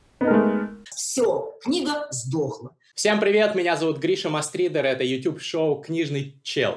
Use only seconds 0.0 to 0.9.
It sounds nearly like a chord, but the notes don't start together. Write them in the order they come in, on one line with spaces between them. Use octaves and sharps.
B3 D#4 A#4 G#3 A3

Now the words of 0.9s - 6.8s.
Все, книга сдохла. Всем привет, меня зовут Гриша Мастридер, это YouTube-шоу «Книжный чел».